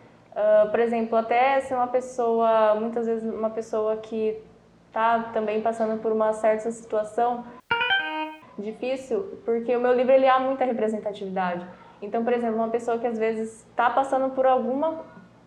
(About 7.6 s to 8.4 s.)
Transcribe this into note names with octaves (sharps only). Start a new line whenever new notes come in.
A#4
B4
G5
D#4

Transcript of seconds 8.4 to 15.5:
difícil, porque o meu livro ele há muita representatividade. Então, por exemplo, uma pessoa que às vezes está passando por alguma